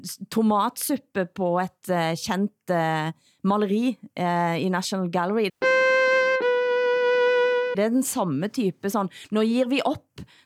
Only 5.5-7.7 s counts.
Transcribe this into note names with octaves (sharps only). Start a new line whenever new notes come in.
C5
B4